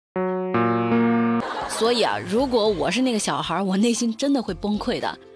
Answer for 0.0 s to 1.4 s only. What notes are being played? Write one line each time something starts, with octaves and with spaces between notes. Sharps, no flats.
F#3
A#2
A#3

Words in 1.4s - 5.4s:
所以啊，如果我是那个小孩，我内心真的会崩溃的。